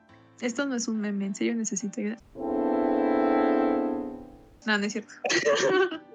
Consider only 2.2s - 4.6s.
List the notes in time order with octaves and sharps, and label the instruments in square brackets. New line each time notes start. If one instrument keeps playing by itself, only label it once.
[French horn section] C#3 B3 C4 D4 E4 A4